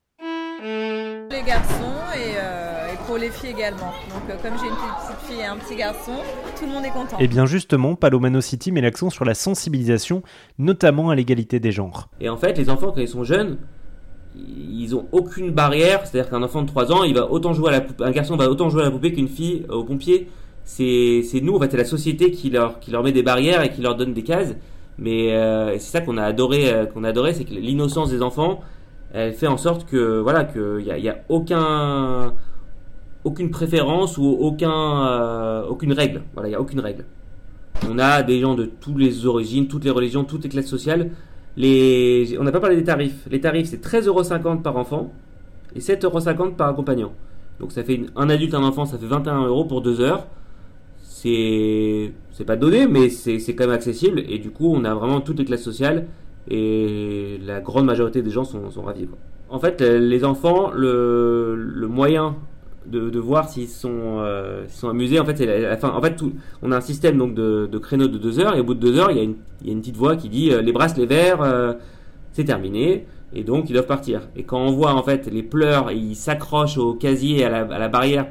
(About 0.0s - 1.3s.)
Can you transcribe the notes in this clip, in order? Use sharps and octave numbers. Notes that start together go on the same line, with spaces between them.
E4
A3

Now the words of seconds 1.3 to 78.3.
les garçons et, euh, pour les filles également. Donc euh, comme j'ai une petite fille et un petit garçon, tout le monde est content. Et bien justement, Palomano City met l'accent sur la sensibilisation, notamment à l'égalité des genres. Et en fait, les enfants quand ils sont jeunes, ils ont aucune barrière, c'est-à-dire qu'un enfant de 3 ans, il va autant jouer à la un garçon va autant jouer à la poupée qu'une fille au pompier c'est nous, en fait, c'est la société qui leur, met des barrières et qui leur donne des cases. Mais euh, c'est ça qu'on a adoré, euh, qu'on c'est que l'innocence des enfants, elle fait en sorte que voilà, qu'il y a, y a aucun, aucune préférence ou aucun, euh, aucune règle. Voilà, il a aucune règle. On a des gens de toutes les origines, toutes les religions, toutes les classes sociales. On n'a pas parlé des tarifs. Les tarifs, c'est 13,50€ par enfant et 7,50€ par accompagnant. Donc ça fait un adulte, un enfant, ça fait 21 euros pour deux heures c'est pas donné, mais c'est quand même accessible. Et du coup, on a vraiment toutes les classes sociales et la grande majorité des gens sont, ravis. En fait, les enfants, le moyen de, voir s'ils sont, euh, amusés, en fait. En fait, on a un système donc de, créneaux de deux heures et au bout de deux heures, il y a une, a petite voix qui dit euh, les bracelets verts, euh, c'est terminé. Et donc ils doivent partir. Et quand on voit en fait les pleurs, ils s'accrochent au casier, à la, barrière